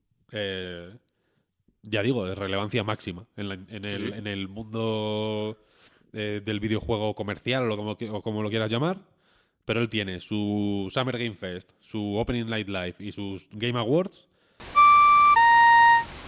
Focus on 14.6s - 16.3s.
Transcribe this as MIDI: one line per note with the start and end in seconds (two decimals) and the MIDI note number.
14.76 15.33 86
15.36 15.98 82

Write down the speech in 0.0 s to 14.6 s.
eh, ya digo, de relevancia máxima en, el, en el mundo eh, del videojuego comercial o como, como lo quieras llamar, pero él tiene su Summer Game Fest, su Opening Night Live y sus Game Awards,